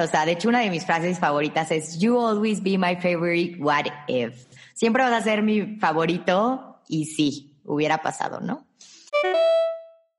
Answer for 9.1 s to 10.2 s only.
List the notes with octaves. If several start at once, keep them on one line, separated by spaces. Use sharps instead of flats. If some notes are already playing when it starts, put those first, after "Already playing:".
D5
F#4
E5